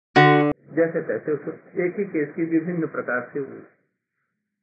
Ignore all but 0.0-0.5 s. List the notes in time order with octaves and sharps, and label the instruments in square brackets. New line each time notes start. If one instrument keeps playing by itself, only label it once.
[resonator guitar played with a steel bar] D3 [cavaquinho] F#4